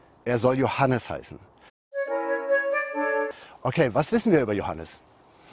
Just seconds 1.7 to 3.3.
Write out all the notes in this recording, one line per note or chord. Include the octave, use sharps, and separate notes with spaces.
C#5
C#4 E4 A#4 D5
C#5
C#5
D5
D4 A4 C#5